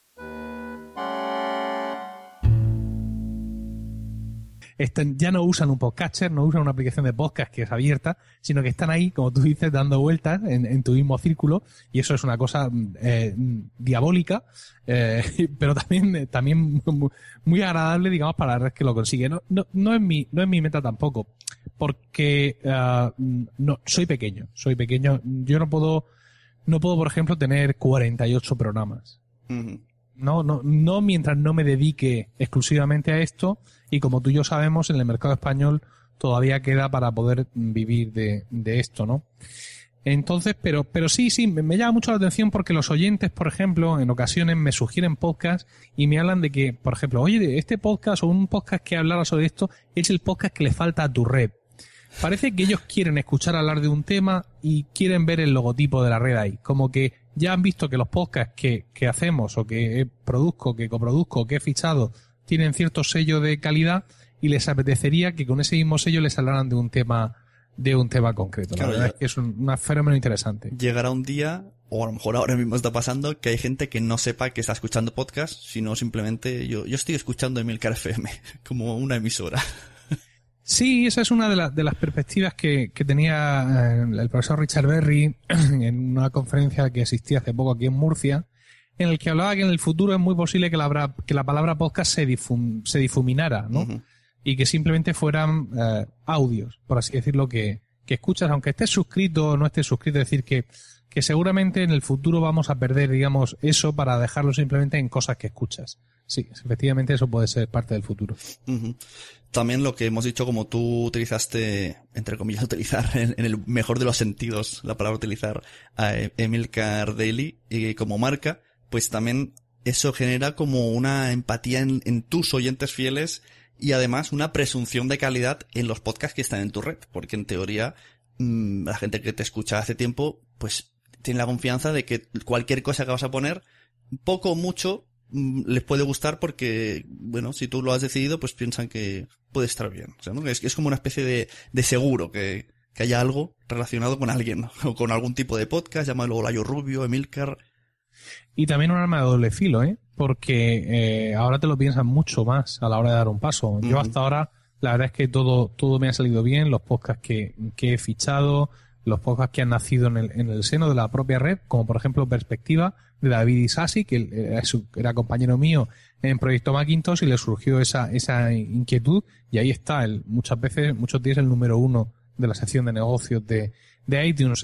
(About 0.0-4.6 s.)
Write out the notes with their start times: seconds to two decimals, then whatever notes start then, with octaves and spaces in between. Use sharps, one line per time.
0.18 D#2 B4
0.97 G3 A3 C#4 D5 F#5 C6
2.43 A1 A2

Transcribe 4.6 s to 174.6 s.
están, ya no usan un podcatcher, no usan una aplicación de podcast que es abierta, sino que están ahí, como tú dices, dando vueltas en, en tu mismo círculo, y eso es una cosa eh, diabólica, eh, pero también, también muy agradable, digamos, para la red que lo consigue. No, no, no es mi, no es mi meta tampoco, porque uh, no, soy pequeño, soy pequeño. Yo no puedo, no puedo, por ejemplo, tener 48 programas. No, no, no mientras no me dedique exclusivamente a esto y como tú y yo sabemos en el mercado español todavía queda para poder vivir de, de esto, ¿no? Entonces, pero, pero sí, sí, me, me llama mucho la atención porque los oyentes, por ejemplo, en ocasiones me sugieren podcasts y me hablan de que, por ejemplo, oye, este podcast o un podcast que hablara sobre esto es el podcast que le falta a tu red. Parece que ellos quieren escuchar hablar de un tema y quieren ver el logotipo de la red ahí. Como que ya han visto que los podcasts que, que hacemos o que produzco, que coproduzco, que he fichado, tienen cierto sello de calidad y les apetecería que con ese mismo sello les hablaran de un tema de un tema concreto. Claro, la verdad ya- es que es un, un fenómeno interesante. Llegará un día, o a lo mejor ahora mismo está pasando, que hay gente que no sepa que está escuchando podcast, sino simplemente yo, yo estoy escuchando Emilcar FM, como una emisora. Sí, esa es una de, las de las perspectivas que, que tenía eh, el profesor Richard Berry en una conferencia que existía hace poco aquí en Murcia, en el que hablaba que en el futuro es muy posible que la, que la palabra podcast se, difum- se difuminara, ¿no? Y que simplemente fueran eh, audios, por así decirlo, que, que escuchas, aunque estés suscrito o no estés suscrito, es decir, que, que seguramente en el futuro vamos a perder, digamos, eso para dejarlo simplemente en cosas que escuchas. Sí, efectivamente eso puede ser parte del futuro. También lo que hemos dicho, como tú utilizaste, entre comillas, utilizar en, el mejor de los sentidos, la palabra utilizar a E- Emilcar Daily eh, como marca, pues también eso genera como una empatía en, tus oyentes fieles y además una presunción de calidad en los podcasts que están en tu red, porque en teoría mm, la gente que te escucha hace tiempo, pues tiene la confianza de que cualquier cosa que vas a poner, poco o mucho, les puede gustar porque, bueno, si tú lo has decidido, pues piensan que puede estar bien. O sea, ¿no? es, es como una especie de, de seguro que, que haya algo relacionado con alguien, ¿no? o con algún tipo de podcast, llámalo Olayo Rubio, Emilcar. Y también un arma de doble filo, ¿eh? Porque eh, ahora te lo piensas mucho más a la hora de dar un paso. Yo hasta ahora, la verdad es que todo, todo me ha salido bien, los podcasts que, que he fichado, los podcasts que han nacido en el, en el seno de la propia red, como por ejemplo Perspectiva de David Isasi, que era compañero mío en Proyecto Macintosh y le surgió esa, esa inquietud y ahí está, el, muchas veces, muchos días el número uno de la sección de negocios de, de iTunes.